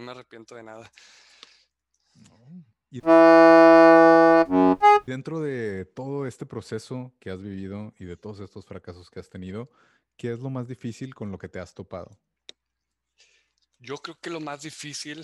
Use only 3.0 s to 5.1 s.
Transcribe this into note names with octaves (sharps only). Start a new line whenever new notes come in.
E3
F#2
G#4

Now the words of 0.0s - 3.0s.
me arrepiento de nada. Y